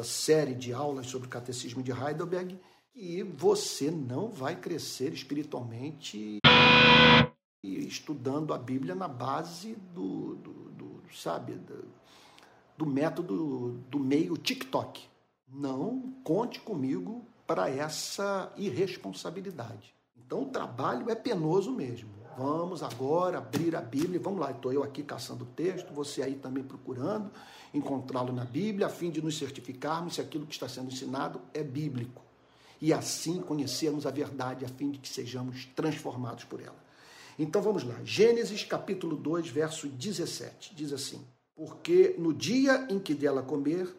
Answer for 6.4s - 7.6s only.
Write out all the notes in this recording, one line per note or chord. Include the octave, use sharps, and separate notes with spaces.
D#2 B4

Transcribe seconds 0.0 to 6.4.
série de aulas sobre o catecismo de Heidelberg, que você não vai crescer espiritualmente